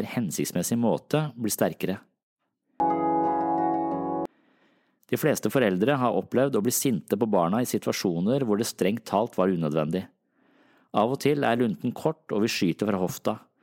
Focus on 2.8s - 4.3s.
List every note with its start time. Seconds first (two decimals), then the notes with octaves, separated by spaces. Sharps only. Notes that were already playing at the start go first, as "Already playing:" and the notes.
Already playing: F#2 C#3 E3 C#4 F#4
2.90 G#4
3.24 F#2 C#3 E3 C#4 G#4
3.41 F#4
3.58 F#4
3.74 F#4
3.91 F#2 E3 C#4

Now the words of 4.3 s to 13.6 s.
De fleste foreldre har opplevd å bli sinte på barna i situasjoner hvor det strengt talt var unødvendig. Av og til er lunten kort og vi skyter fra hofta,